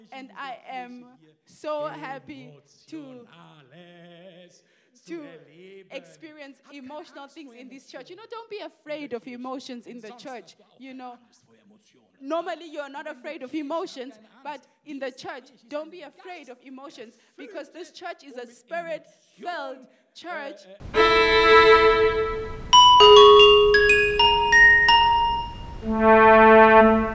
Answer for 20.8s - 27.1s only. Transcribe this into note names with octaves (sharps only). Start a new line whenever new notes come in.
E4 A4
B5
G#4
C#6
F7
G#6
D#7
A#5
A#6
A#5
A3